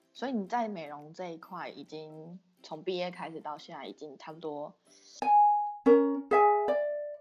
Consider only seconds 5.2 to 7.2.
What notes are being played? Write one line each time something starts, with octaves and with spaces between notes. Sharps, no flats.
G#5
C#4 A#4
G#4 E5 G#5
D5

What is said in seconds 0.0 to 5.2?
所以你在美容这一块，已经从毕业开始到现在，已经差不多。